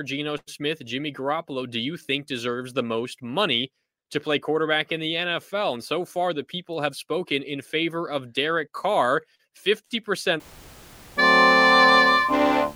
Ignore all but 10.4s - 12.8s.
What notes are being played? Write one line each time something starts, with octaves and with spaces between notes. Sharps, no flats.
F#3 A3 C4 D5 C6
D2 C4 D4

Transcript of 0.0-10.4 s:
Geno Smith, Jimmy Garoppolo, do you think deserves the most money to play quarterback in the NFL. And so far, the people have spoken in favor of Derek Carr, 50%